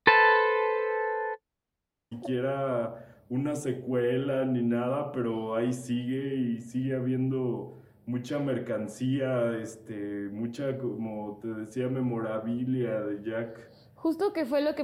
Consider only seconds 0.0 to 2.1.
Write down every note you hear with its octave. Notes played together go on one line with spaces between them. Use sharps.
A4 B4 C5 A5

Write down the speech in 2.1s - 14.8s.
siquiera una secuela ni nada, pero ahí sigue y sigue habiendo mucha mercancía, este, mucha, como te decía, memorabilia de Jack. Justo que fue lo que